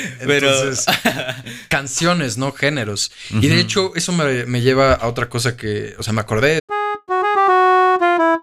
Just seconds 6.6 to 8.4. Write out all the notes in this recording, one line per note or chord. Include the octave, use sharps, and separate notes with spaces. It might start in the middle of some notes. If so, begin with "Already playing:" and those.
G#4
F#4
G#4
G4
F#4
F4
E4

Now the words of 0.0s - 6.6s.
Entonces, canciones, no géneros. Y de hecho, eso me, me, lleva a otra cosa que, o sea, me acordé